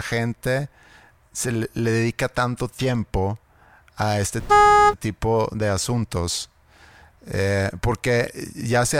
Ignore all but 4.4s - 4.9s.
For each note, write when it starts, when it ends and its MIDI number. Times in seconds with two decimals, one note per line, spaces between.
4.51 4.89 68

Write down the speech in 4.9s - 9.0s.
tipo de asuntos, eh, porque ya se